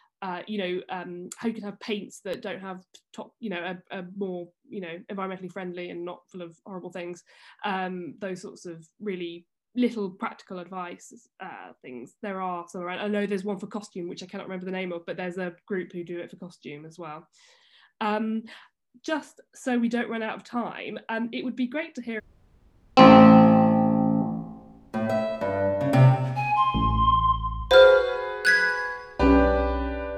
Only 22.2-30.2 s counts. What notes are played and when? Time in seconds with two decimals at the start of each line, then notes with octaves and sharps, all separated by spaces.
22.97 A1 C4
24.94 A2
25.09 E5
25.41 G2
25.81 C#3
25.93 C3
26.36 G#5
26.56 C6
26.74 A1
27.71 F#4 G#4 B4 C5 F6
28.45 F#6 G#6 B6
29.19 B1 C#4 D4 G4 B4